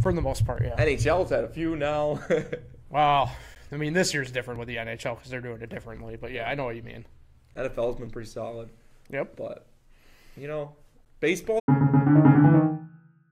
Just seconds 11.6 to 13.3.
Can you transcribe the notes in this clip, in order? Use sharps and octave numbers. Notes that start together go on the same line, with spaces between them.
C#3
C#3
C#3
D3
D#3
C#3
D3
E3
D#3